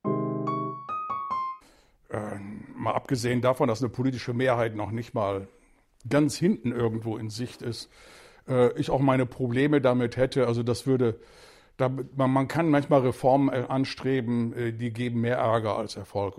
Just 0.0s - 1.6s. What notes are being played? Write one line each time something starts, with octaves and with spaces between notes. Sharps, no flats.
C3 D#3 G#3 C6
C#6
D#6
C#6
C6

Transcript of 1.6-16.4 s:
äh, mal abgesehen davon, dass eine politische Mehrheit noch nicht mal ganz hinten irgendwo in Sicht ist, äh, ich auch meine Probleme damit hätte. Also das würde, da, man, man kann manchmal Reformen äh, anstreben, äh, die geben mehr Ärger als Erfolg